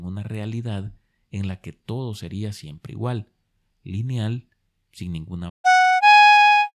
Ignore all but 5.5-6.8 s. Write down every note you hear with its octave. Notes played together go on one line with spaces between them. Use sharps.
F#5
G#5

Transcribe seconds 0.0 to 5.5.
una realidad en la que todo sería siempre igual, lineal, sin ninguna